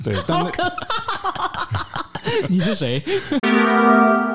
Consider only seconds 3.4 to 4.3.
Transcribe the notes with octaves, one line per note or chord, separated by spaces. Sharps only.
A3 B3 G4 A#4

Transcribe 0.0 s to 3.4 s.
对， 好可怕。你是谁？